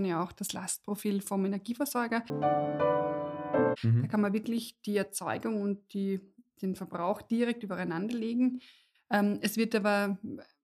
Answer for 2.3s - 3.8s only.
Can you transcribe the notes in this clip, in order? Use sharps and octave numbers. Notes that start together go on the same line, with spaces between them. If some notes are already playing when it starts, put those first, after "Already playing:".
Already playing: D3 A3 C4
D5 F#5
B4 D5
B2 A3 D4 A4 C5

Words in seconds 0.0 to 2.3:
ja auch das Lastprofil vom Energieversorger.